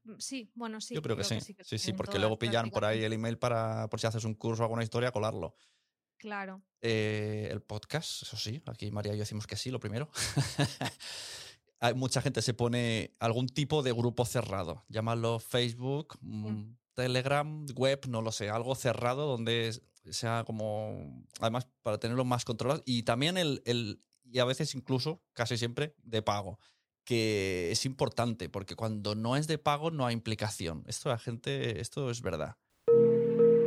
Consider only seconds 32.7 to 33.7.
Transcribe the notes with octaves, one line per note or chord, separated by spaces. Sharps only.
C3 E3 A3 A#4
A#4